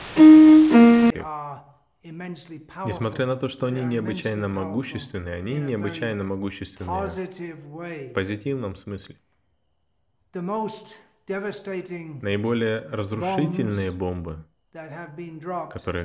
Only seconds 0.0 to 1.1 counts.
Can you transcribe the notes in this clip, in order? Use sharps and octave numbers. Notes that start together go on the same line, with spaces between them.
D#4
A#3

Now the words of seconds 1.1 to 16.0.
эффект. Несмотря на то, что они необычайно могущественны, они необычайно могущественны в позитивном смысле. Наиболее разрушительные бомбы, которые